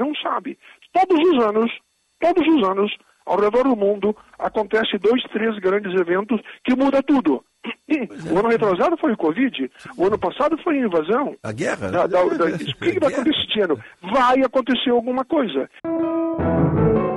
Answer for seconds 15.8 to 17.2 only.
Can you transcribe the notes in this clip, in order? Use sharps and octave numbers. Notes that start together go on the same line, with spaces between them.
E4
E4 D#5
F2 G#3 B3 D#4 E4 E5
C#3 E3
A1 D#3 A3 A4
F#4 C5 C#5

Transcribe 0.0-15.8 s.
Não sabe. Todos os anos, todos os anos, ao redor do mundo, acontece dois, três grandes eventos que muda tudo. O ano retrasado foi o Covid, o ano passado foi a invasão. A guerra? Da- da- da- o que, que vai acontecer esse ano? Vai acontecer alguma coisa.